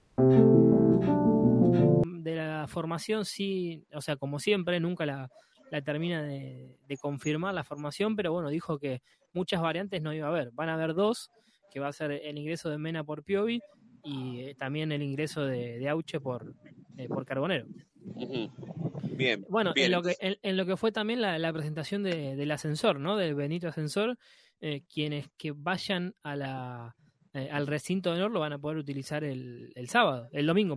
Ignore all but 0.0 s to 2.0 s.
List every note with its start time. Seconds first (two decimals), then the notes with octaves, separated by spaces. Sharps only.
0.18 C3
0.36 A3
0.54 E3
0.72 C2
0.89 F#3
1.07 D4
1.25 A3
1.43 B2
1.61 F3
1.79 D3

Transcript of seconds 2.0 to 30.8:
de la formación, sí, o sea, como siempre, nunca la, termina de, confirmar la formación, pero bueno, dijo que muchas variantes no iba a haber, van a haber dos, que va a ser el ingreso de Mena por Piovi y también el ingreso de, de Auche por, eh, por Carbonero. Bien. Bueno, bien. en lo, que, en, en lo que fue también la, la presentación de- del ascensor, ¿no? Del Benito Ascensor, eh, quienes que vayan a la, eh, al recinto de honor lo van a poder utilizar el, el sábado, el domingo,